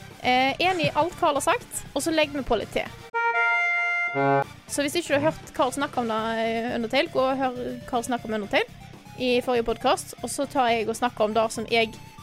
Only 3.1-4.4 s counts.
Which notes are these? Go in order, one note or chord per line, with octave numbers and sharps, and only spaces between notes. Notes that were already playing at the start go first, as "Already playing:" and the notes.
A#4
F5
C#3